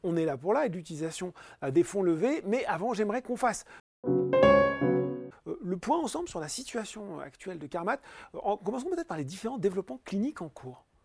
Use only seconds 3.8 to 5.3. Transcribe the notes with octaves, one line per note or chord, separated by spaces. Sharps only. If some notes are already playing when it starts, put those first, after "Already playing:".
C#3 F#3 B3
C5
C#2 C#5
C#3 F#3 B3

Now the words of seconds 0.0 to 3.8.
On est là pour là et de l'utilisation euh, des fonds levés. Mais avant, j'aimerais qu'on fasse